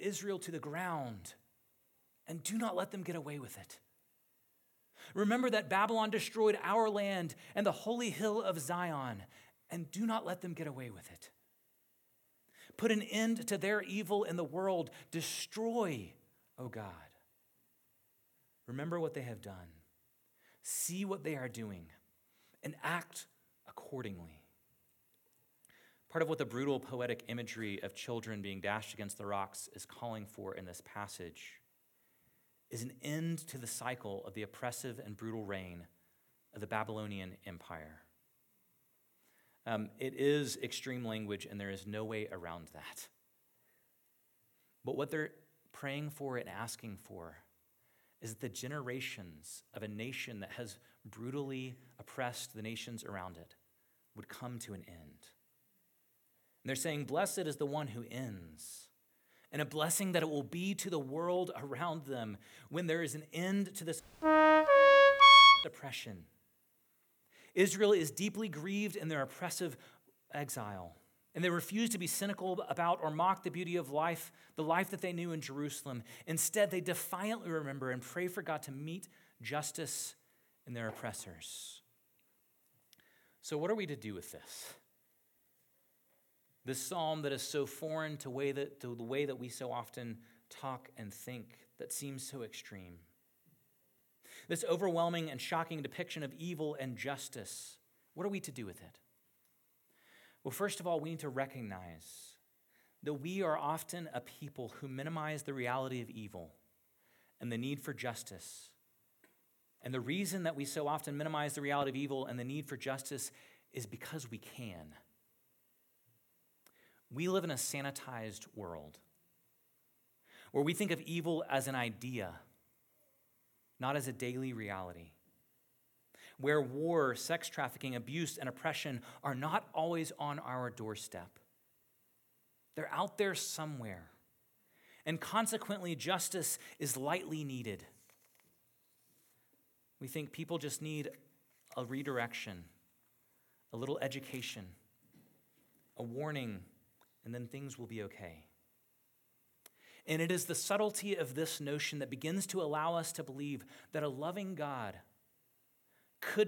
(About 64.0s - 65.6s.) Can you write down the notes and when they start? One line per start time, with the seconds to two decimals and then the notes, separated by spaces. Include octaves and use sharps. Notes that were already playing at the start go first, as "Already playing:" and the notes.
64.24 D#4
64.69 C#5
65.21 C#6